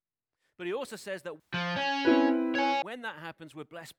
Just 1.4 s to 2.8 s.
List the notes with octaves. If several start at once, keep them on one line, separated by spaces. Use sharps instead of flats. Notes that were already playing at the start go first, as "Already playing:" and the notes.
F3
C#4
C4 E4 B4
C#5 G#5